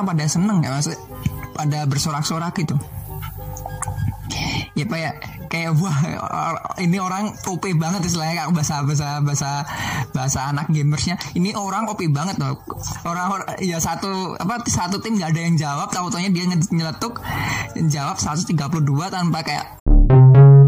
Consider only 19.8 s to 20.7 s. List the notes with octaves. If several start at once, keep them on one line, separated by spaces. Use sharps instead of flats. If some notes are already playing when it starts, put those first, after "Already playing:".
D1
C3
C#3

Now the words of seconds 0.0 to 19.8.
pada seneng ya maksud pada bersorak-sorak gitu ya ya kayak wah ini orang OP banget istilahnya kayak bahasa bahasa bahasa bahasa anak gamersnya. Ini orang OP banget loh. Orang, orang ya satu apa satu tim nggak ada yang jawab tahu taunya dia nyeletuk jawab 132 tanpa kayak